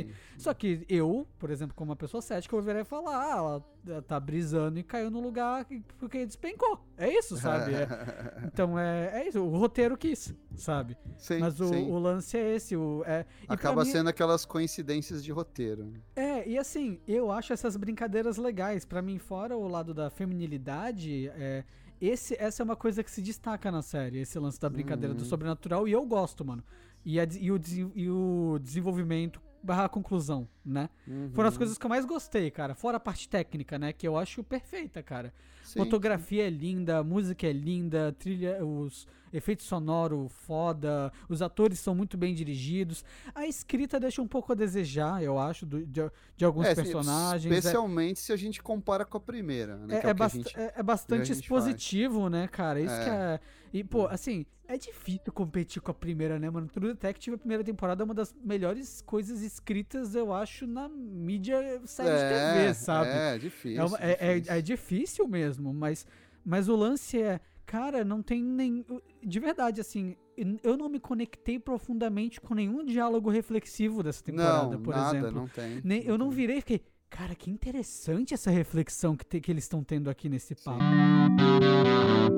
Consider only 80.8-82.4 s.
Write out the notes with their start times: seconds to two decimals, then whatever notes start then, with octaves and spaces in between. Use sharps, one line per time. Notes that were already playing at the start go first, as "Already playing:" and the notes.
Already playing: D3 F#3 D4
80.92 F#3
81.15 B3
81.38 C#3 G4
81.61 C#3 D5
81.84 B2 C#4
82.01 G2
82.07 A2 E4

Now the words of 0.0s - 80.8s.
sim. Só que eu, por exemplo, como uma pessoa cética, eu e falar, ah, ela ela tá brisando e caiu no lugar que- porque despencou. É isso, sabe? É- então é, é isso, o roteiro quis, sabe? Sim, Mas o, o lance é esse, o, é, Acaba mim- sendo aquelas coincidências de roteiro. é, e assim, eu acho essas brincadeiras legais. Pra mim, fora o lado da feminilidade, é, esse, essa é uma coisa que se destaca na série, esse lance da brincadeira Uhum. do sobrenatural, e eu gosto, mano. E, a e o, e o desenvolvimento barra conclusão, né? Uhum. Foram as coisas que eu mais gostei, cara. Fora a parte técnica, né? Que eu acho perfeita, cara. Sim, Fotografia é linda, música é linda, trilha, os efeitos sonoros foda, os atores são muito bem dirigidos. A escrita deixa um pouco a desejar, eu acho, do- de, de alguns É, personagens. É- Especialmente se a gente compara com a primeira, né? é, é é bast- gente- é- é bastante expositivo, né, cara? Isso É. que é. E, pô, assim, é difícil competir com a primeira, né, mano? True Detective, a primeira temporada, é uma das melhores coisas escritas, eu acho, na mídia série de TV, sabe? É, difícil. É, uma- é- é- difícil. é difícil mesmo, mas, mas o lance é, cara, não tem nem. De verdade, assim, eu não me conectei profundamente com nenhum diálogo reflexivo dessa temporada, não, por nada, exemplo. não tem. Nem, eu não virei e fiquei. Cara, que interessante essa reflexão que, te- que eles estão tendo aqui nesse papo.